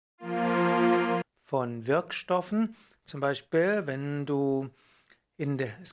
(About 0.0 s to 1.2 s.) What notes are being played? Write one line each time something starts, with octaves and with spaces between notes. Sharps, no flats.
F3 A#3 F4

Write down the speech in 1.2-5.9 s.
von Wirkstoffen. Zum Beispiel, wenn du in der, es